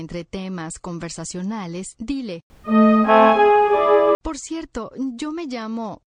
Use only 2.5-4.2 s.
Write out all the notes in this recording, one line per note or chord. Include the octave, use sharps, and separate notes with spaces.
A3 D#5
A3 C4 G#5
G#4 G#5
E4 G#4 D5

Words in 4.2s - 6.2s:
por cierto, yo me llamo...